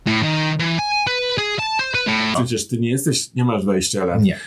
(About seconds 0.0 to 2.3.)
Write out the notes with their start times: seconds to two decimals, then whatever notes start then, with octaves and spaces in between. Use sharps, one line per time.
0.07 A2
0.23 D#3
0.59 E3
0.79 G#5
1.07 B4
1.38 G#4
1.59 A5
1.79 C5
1.94 B4
2.07 A2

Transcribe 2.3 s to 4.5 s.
przecież ty nie jesteś, nie masz 20 lat. Nie.